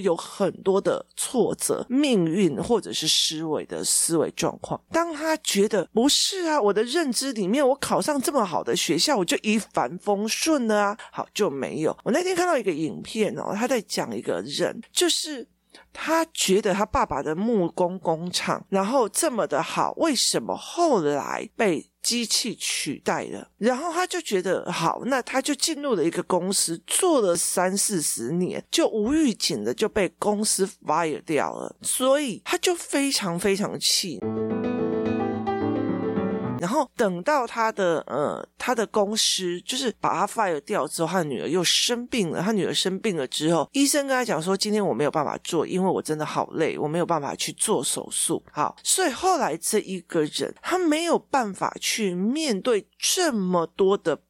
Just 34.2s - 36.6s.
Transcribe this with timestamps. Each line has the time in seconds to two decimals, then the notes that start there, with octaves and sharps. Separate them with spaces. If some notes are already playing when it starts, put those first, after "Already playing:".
34.22 A2 A3
34.37 A3
34.50 G3 B3
34.64 B3
34.78 E3 A3
34.92 A3
35.05 A2 B3
35.20 G4
35.33 A2
35.47 G4
35.61 A2 D4
35.76 C4
35.89 F#3
36.03 A3
36.16 F#3 G3
36.31 A3
36.44 B2